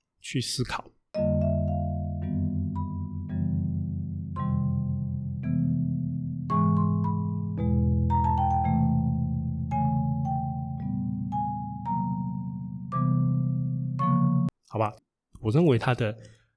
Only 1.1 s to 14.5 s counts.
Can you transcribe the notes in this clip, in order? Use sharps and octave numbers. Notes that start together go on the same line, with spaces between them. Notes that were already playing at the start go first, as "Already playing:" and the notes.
F2 D3 G3 A#3 D#5
E5
F5
F#2 D#3 G3 B3
B5
F#2 C#3 E3 G3 B3
F2 C3 D#3 G3 C6
C3 E3 G#3 B3
G#2 E3 G#3 C#6
C6
B5
E2 B2 G#3
A#5
A5
G5
G5
C3 E3 A3
C#3 E3 A3 G#5
G5
A#2 G3 B3
G#5
C3 D#3 F#3 A#3 A#5
C3 E3 G3 B3 D6
C#3 F3 A#3 C#6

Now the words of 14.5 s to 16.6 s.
好吧？我认为它的